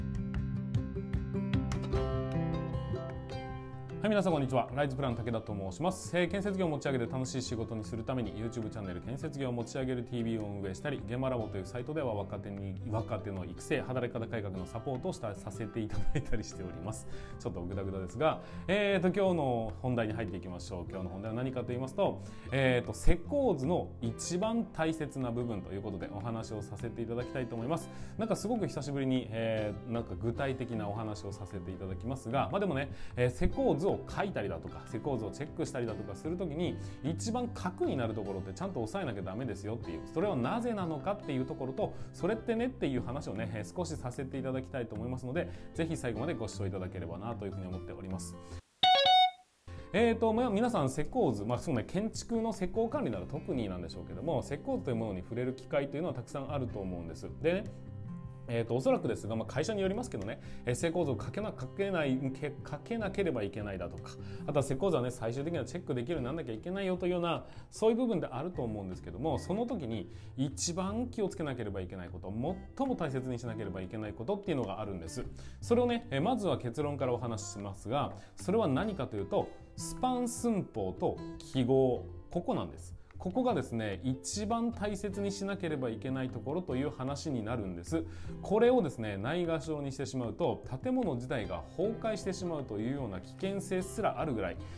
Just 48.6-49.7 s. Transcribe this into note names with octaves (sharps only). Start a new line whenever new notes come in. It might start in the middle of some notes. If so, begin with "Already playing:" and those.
F#5
C#5
F#5